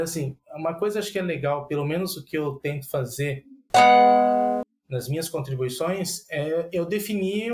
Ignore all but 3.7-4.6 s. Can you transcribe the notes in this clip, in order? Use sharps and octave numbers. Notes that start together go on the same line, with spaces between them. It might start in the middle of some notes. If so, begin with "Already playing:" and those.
G#3 B3 F#5